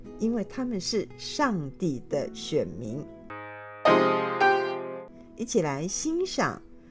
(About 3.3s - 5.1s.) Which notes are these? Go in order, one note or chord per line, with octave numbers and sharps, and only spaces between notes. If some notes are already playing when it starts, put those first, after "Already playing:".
Already playing: G#2
C3 F3 G#3 C4 D#4 D#5
G4 G5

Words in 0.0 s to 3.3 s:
因为他们是上帝的选民。